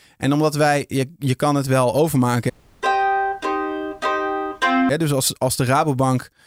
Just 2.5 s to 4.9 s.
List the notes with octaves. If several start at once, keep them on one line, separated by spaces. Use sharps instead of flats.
G4 C5 D#5 G5
D#4 G4 C5
D#4 G4 C5
C4 F4 C5 G5